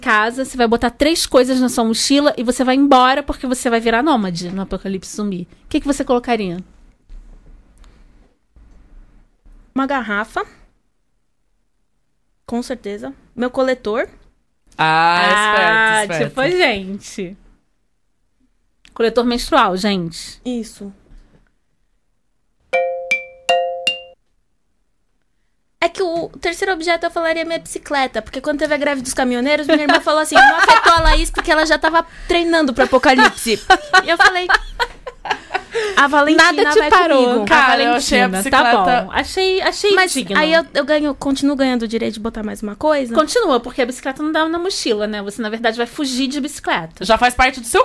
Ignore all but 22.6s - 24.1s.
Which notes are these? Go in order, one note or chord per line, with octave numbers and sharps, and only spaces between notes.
C5 F5 D7
D7
C5 F5 F7
F7